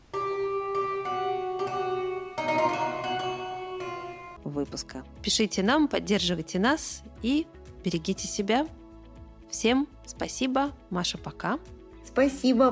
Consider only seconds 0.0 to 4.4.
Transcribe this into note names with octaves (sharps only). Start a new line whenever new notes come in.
G4
G4
F#4
G4
F#4
D#4
D#4
F4
F4
F#4
F#4
F#4
F4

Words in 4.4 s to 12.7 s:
выпуска. Пишите нам, поддерживайте нас и берегите себя. Всем спасибо. Маша, пока. Спасибо,